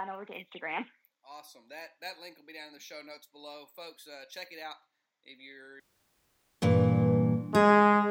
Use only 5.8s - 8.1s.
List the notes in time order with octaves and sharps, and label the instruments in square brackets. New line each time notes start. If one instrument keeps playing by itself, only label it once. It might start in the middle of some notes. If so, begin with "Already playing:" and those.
[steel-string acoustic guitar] G2 A#2 E3
[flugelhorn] G#3 [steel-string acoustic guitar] G#4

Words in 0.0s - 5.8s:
on over to Instagram. Awesome. That that link will be down in the show notes below, folks. Uh, check it out if you're